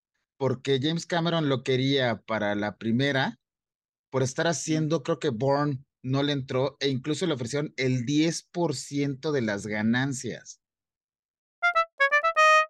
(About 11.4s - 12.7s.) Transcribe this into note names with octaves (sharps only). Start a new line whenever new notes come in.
F5
E5
C#5
D5
E5
D#5